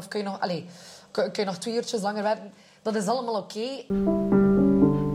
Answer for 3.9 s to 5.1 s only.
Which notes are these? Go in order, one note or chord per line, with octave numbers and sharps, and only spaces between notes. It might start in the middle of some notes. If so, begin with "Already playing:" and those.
Already playing: G3
E4
G3
C#4
D3